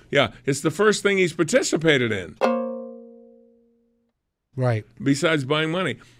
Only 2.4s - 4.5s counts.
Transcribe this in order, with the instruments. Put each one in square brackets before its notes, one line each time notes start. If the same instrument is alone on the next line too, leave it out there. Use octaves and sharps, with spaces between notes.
[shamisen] A#3 C5 C#5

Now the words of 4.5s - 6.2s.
Right. Besides buying money.